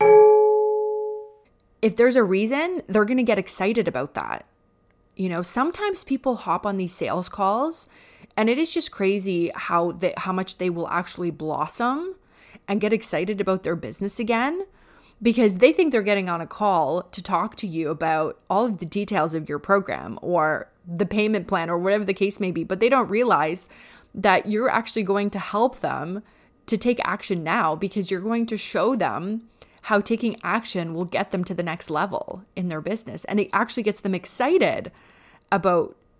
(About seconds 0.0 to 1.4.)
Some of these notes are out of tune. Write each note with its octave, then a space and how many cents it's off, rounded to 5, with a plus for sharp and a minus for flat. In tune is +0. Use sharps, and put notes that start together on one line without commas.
G#4 +40 C#5 +0 G#5 +40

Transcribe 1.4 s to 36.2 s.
if there's a reason, they're going to get excited about that. You know, sometimes people hop on these sales calls and it is just crazy how they, how much they will actually blossom and get excited about their business again because they think they're getting on a call to talk to you about all of the details of your program or the payment plan or whatever the case may be, but they don't realize that you're actually going to help them to take action now because you're going to show them how taking action will get them to the next level in their business. And it actually gets them excited about